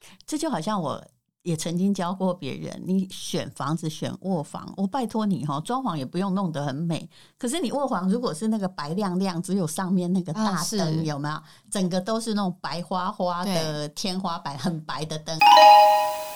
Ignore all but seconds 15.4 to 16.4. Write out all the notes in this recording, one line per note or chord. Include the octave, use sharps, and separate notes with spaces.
G#5
A#5
B5
D#5
G#5